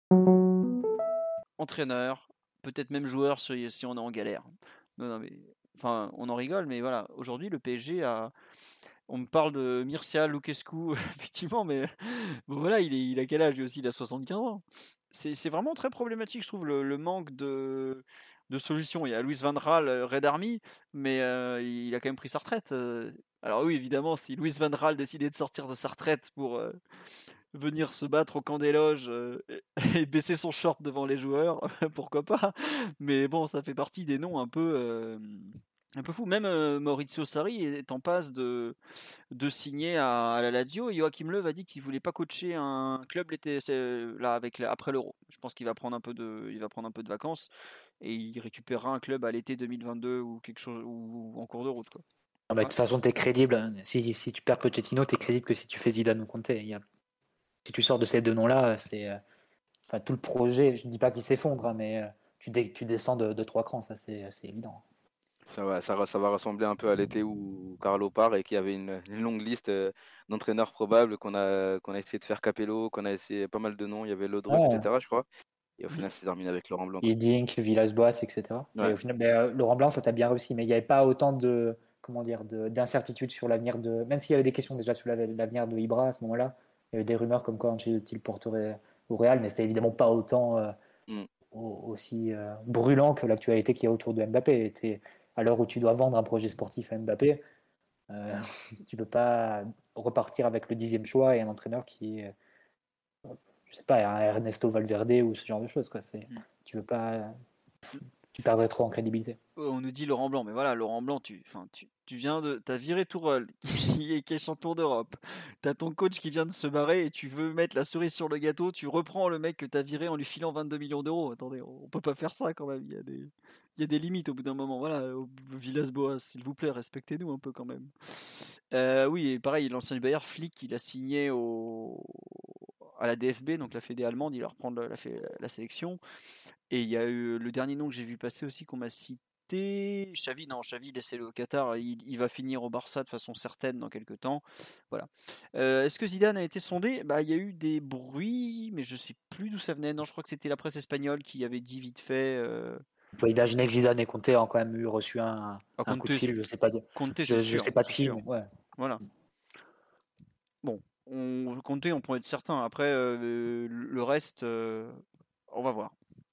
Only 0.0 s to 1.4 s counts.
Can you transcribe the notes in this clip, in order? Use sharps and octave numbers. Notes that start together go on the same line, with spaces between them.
F#3
F#3
B3
A4
E5